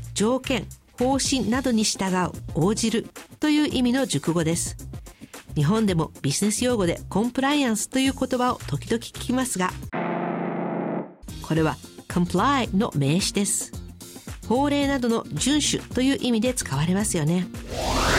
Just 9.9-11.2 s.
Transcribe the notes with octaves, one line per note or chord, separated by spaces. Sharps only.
D2 F3